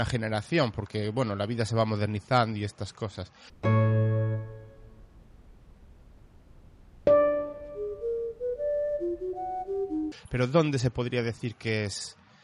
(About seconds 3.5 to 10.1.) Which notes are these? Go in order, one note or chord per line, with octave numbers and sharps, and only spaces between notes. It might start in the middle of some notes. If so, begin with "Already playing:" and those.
A2 C#5
D5
G#4
A#4
B4
D5
F4
F#4
F#5
G4
D#4